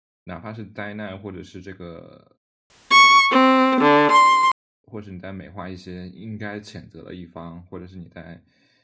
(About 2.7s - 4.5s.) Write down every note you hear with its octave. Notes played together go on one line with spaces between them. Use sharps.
C#6
C4
D3
C6